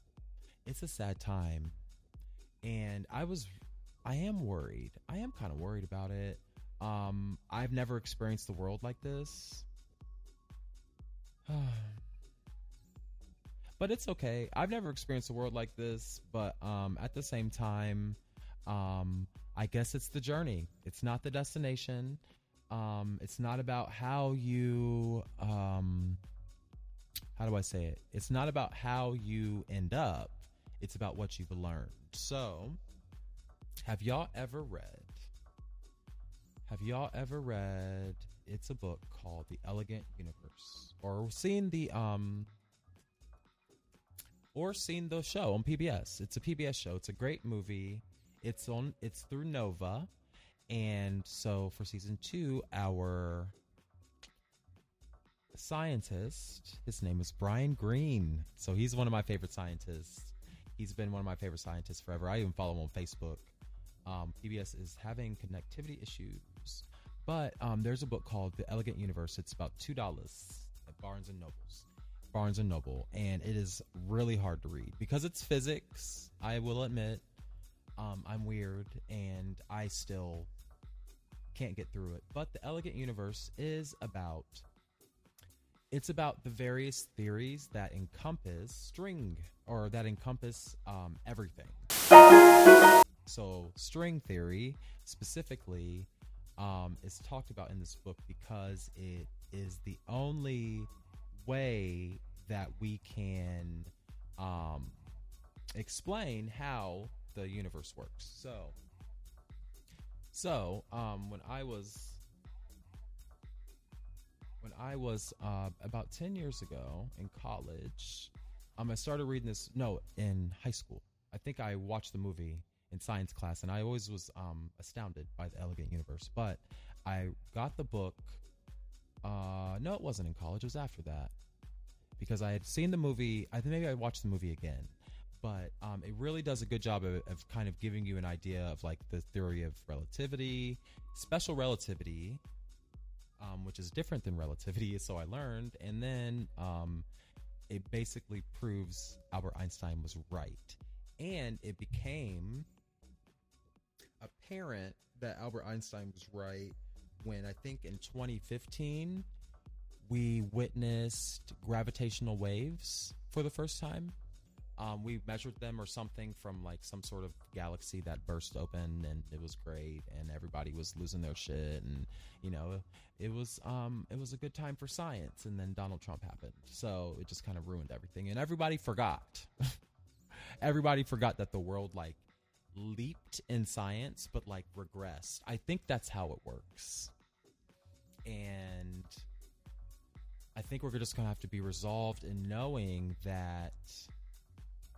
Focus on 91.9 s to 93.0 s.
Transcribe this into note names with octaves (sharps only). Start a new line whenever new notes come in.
F4 D#5 F5 A#5
F4 G#4
E4 F#4 B4
D#5 A#5